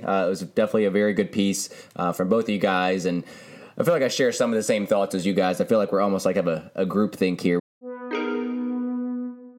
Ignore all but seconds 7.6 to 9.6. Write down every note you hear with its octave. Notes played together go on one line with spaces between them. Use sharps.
B3
D#4 G#4 A#4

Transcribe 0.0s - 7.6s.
Uh, it was definitely a very good piece uh, from both of you guys, and I feel like I share some of the same thoughts as you guys. I feel like we're almost like have a, a group think here.